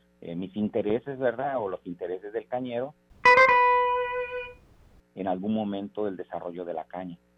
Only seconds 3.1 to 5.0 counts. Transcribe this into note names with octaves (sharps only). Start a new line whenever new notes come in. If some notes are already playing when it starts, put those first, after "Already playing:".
B4
C5
B4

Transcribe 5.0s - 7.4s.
en algún momento del desarrollo de la caña.